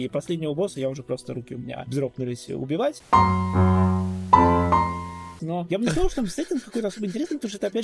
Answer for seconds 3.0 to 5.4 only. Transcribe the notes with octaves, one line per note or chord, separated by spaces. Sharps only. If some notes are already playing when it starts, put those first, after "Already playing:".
F#2 A#5 C6
F#2
F2 A5 B5
A#5 C6